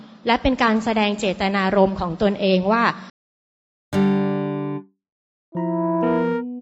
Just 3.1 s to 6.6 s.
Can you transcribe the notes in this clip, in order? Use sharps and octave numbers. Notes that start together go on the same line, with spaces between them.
D3 G3
F3 E4 A#5 B5
B3 A#4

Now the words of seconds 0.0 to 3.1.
และเป็นการแสดงเจตนารมณ์ของตนเองว่า